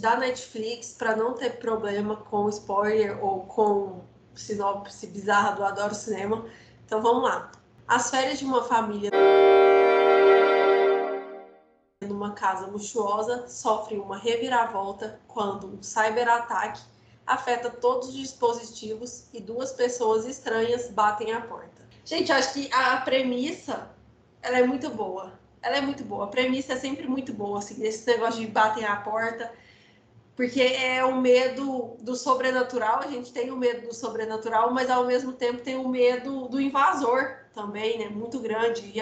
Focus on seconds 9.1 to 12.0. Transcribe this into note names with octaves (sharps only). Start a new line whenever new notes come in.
G3 A#3 C#4 D#4 G4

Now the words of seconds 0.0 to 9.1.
da Netflix para não ter problema com spoiler ou com sinopse bizarra do Adoro Cinema. Então vamos lá. As férias de uma família